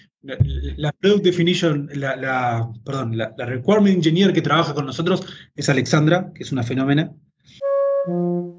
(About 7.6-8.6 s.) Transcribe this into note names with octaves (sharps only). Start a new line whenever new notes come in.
C#5
F3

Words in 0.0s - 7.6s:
la, Product Definition, la, perdón, la, Requirement Engineer que trabaja con nosotros es Alexandra, que es una fenómena.